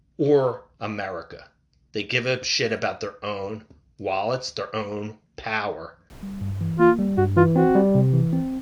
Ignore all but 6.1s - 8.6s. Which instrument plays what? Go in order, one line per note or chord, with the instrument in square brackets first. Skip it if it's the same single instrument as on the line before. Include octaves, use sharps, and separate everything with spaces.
[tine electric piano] G3
G2
E3
[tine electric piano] A#3 [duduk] F4
[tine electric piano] G3
[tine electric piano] G2 [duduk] F#4
[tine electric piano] E3 [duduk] F4
[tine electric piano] C4 [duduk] F#4
[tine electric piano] G3
C3
E3
C4